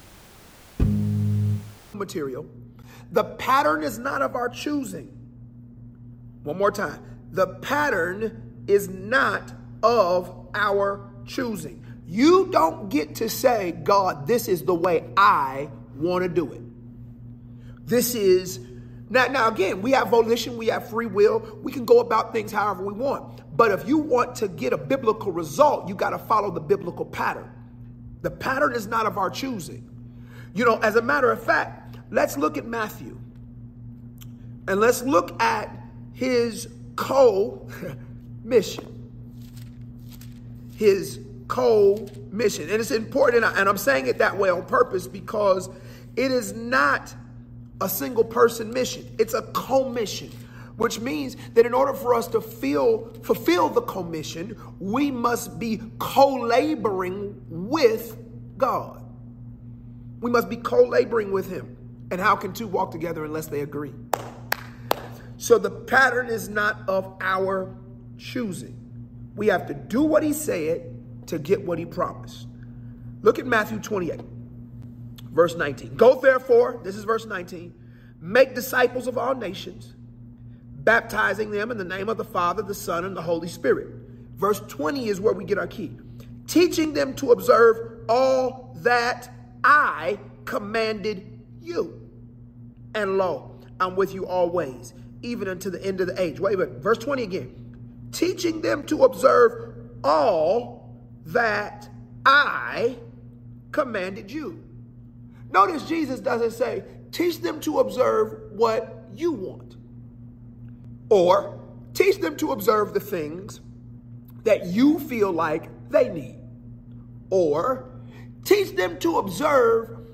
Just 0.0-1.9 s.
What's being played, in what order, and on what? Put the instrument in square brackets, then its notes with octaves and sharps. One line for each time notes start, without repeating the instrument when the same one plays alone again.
[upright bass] G#2 D#3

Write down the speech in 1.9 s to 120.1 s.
material. The pattern is not of our choosing. One more time. The pattern is not of our choosing. You don't get to say, God, this is the way I want to do it. This is now, now again, we have volition, we have free will, we can go about things however we want. But if you want to get a biblical result, you got to follow the biblical pattern. The pattern is not of our choosing. You know, as a matter of fact, let's look at Matthew and let's look at his co mission. His co mission. And it's important, and I'm saying it that way on purpose because it is not a single person mission, it's a co mission which means that in order for us to feel, fulfill the commission, we must be co-laboring with God. We must be co-laboring with him. And how can two walk together unless they agree? So the pattern is not of our choosing. We have to do what he said to get what he promised. Look at Matthew 28, verse 19. Go therefore, this is verse 19, make disciples of all nations baptizing them in the name of the Father, the Son, and the Holy Spirit. Verse 20 is where we get our key. Teaching them to observe all that I commanded you. And lo, I'm with you always, even unto the end of the age. Wait a minute. Verse 20 again. Teaching them to observe all that I commanded you. Notice Jesus doesn't say, teach them to observe what you want, or teach them to observe the things that you feel like they need, or teach them to observe